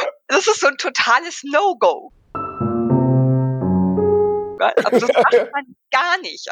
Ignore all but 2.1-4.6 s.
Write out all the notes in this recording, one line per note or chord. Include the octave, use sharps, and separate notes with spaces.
E6
A#2
C3
F#2
G#4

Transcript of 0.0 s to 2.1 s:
das ist so ein totales No-Go.